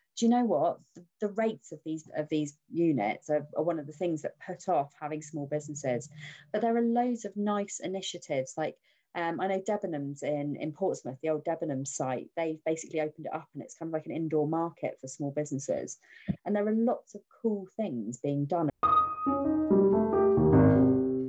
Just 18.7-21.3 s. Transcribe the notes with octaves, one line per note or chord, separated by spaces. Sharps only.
D#6
C#4
D#4
G3
A3
G4
D#2
G#1
C3